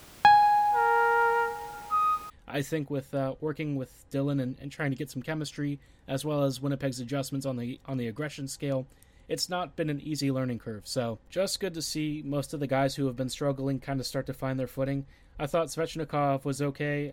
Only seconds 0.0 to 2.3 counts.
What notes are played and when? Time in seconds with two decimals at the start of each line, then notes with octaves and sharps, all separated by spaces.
0.25 G#5
0.75 A#4
1.92 D#6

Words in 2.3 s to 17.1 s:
I think with uh, working with Dillon and, and, trying to get some chemistry, as well as Winnipeg's adjustments on the on the aggression scale, it's not been an easy learning curve. So just good to see most of the guys who have been struggling kind of start to find their footing. I thought Svechnikov was okay.